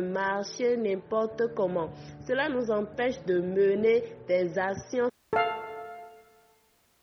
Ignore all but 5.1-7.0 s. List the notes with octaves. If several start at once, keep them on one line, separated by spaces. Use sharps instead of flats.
A4 F5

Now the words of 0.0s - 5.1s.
marcher n'importe comment. Cela nous empêche de mener des actions